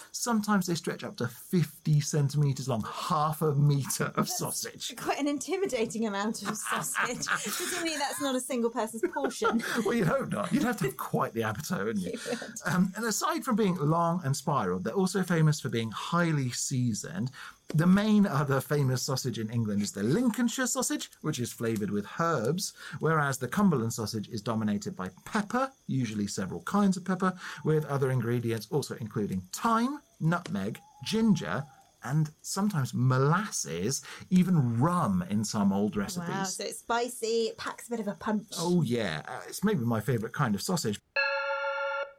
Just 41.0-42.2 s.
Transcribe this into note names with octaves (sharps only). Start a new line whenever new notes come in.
C#5 A5 F6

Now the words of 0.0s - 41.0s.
Sometimes they stretch up to 50 centimetres long, half a metre of sausage. Quite an intimidating amount of sausage. Presumably that's not a single person's portion. well, you'd hope not. You'd have to have quite the appetite, wouldn't you? Um, and aside from being long and spiral, they're also famous for being highly seasoned. The main other famous sausage in England is the Lincolnshire sausage, which is flavoured with herbs, whereas the Cumberland sausage is dominated by pepper, usually several kinds of pepper, with other ingredients also including thyme, nutmeg, ginger, and sometimes molasses, even rum in some old recipes. Wow, so it's spicy, it packs a bit of a punch. Oh yeah, uh, it's maybe my favourite kind of sausage.